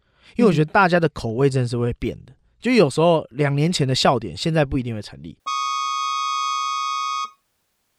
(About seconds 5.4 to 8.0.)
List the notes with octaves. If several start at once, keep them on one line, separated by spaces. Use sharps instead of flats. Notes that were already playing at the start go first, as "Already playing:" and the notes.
C#6 D#6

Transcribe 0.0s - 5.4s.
因为我觉得大家的口味真的是会变的。嗯、就有时候两年前的笑点，现在不一定会成立。